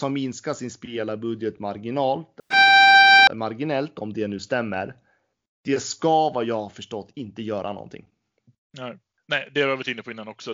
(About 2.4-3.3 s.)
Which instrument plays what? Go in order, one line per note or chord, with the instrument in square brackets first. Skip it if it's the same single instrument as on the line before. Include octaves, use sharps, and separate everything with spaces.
[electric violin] G5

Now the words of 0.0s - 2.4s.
har minskat sin spelarbudget marginalt,